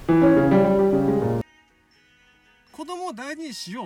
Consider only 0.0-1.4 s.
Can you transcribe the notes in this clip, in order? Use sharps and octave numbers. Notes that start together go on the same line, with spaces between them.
E3
C#4
C#3
G3
G3
G4
C#3
G#3
A#2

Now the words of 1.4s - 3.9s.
うん、子供を大事にしよう。